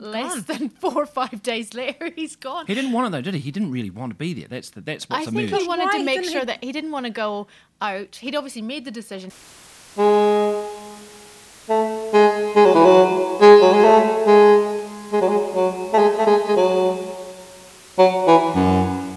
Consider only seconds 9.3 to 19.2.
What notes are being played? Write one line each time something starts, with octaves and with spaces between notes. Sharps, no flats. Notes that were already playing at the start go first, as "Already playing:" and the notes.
G#3
A3
G#3
G#3
F#3
E3
F#3
G#3
F#3
G#3
A3
G#3
G#3
F#3
G#3
F#3
A3
G#3
A3
G#3
G#3
F#3
F#3
E3
F#2